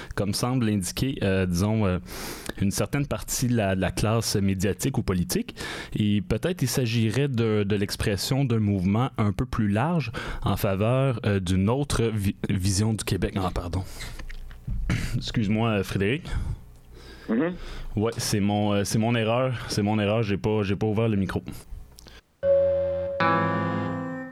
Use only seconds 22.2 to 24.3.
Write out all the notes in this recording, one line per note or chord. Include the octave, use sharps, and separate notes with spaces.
F2 C#5
G#2 E3 F3 C4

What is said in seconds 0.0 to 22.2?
comme semble l'indiquer, disons, une certaine partie de la, classe médiatique ou politique. Et peut-être il s'agirait de, l'expression d'un mouvement un peu plus large en faveur d'une autre vi vision du Québec. Ah, pardon. Excuse-moi, euh, Frédéric. Mm -hmm. Ouais, c'est mon, euh, c'est mon erreur. C'est mon erreur. J'ai pas, j'ai pas ouvert le micro.